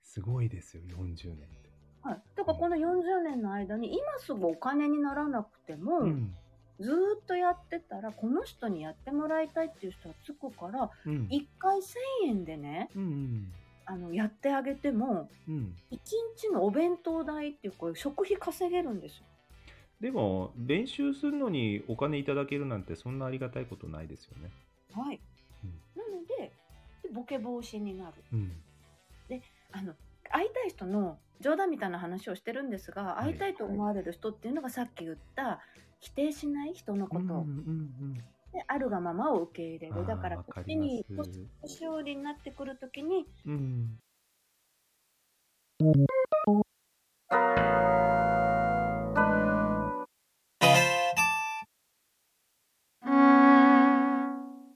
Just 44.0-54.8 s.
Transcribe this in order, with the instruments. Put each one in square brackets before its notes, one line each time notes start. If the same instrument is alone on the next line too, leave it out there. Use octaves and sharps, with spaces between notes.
[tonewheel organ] D#3
C#3
C5
D#5
G#3
[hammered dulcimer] F#3 B3 A#4 [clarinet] F5
[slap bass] A1
[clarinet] G#3 [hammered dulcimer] D4 B4
[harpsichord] C#3 F4 B4 D#5
F4 C5 A5 B5
A5 D6
[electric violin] B3 C#4